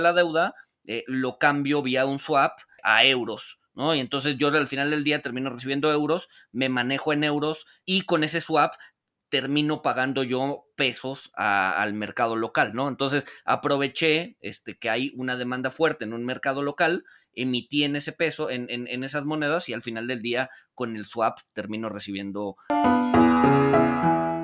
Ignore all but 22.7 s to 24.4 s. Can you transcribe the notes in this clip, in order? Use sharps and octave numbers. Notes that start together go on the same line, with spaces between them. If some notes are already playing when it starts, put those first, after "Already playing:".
Already playing: D4 F5
B3
E2
C#3
E2 E5
E3